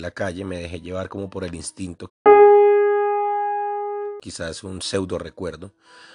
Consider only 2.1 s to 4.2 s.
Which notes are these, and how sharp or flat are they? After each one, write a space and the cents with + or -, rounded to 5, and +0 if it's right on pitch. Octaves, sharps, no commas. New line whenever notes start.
G#4 -20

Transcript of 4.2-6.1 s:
quizás un pseudo recuerdo.